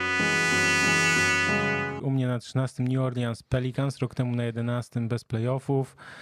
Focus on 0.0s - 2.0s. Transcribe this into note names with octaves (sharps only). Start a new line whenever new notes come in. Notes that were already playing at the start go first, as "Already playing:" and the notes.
Already playing: F#2 B3
E3 G#3
F#2
E3 G#3
F#2
C#3 G#3